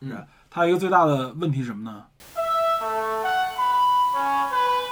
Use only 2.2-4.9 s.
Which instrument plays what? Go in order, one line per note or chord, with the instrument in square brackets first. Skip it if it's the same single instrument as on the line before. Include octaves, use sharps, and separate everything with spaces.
[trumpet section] E5
A3
F#5
B5
C#4
B4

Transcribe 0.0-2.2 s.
嗯是吧它一个最大的问题是什么呢？